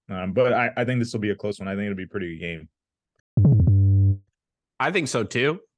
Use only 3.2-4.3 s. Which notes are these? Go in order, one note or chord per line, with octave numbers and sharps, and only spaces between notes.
G2
C#3
G#2
E2
G2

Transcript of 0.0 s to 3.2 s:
Um, but I, I, think this will be a close one. I think it'll be a pretty good game.